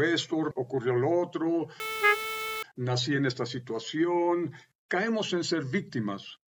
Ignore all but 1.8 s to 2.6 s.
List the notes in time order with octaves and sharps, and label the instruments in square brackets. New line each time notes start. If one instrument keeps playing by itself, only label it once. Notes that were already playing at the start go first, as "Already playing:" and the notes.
Already playing: [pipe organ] A4
[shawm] G#4